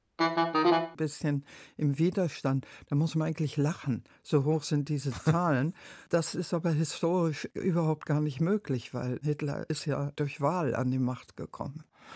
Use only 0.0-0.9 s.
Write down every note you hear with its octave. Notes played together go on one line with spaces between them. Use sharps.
E3
E3
D#3
F3
E3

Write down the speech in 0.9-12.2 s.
bisschen im Widerstand, da muss man eigentlich lachen. So hoch sind diese Zahlen. Das ist aber historisch überhaupt gar nicht möglich, weil Hitler ist ja durch Wahl an die Macht gekommen.